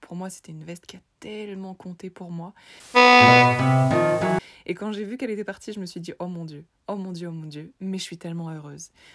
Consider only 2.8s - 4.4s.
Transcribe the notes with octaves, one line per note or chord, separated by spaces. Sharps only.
B3
A#2
B2
C3
D#3 F3
E3 F#3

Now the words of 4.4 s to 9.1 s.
et quand j'ai vu qu'elle était partie je me suis dit oh mon dieu oh mon dieu oh mon dieu mais je suis tellement heureuse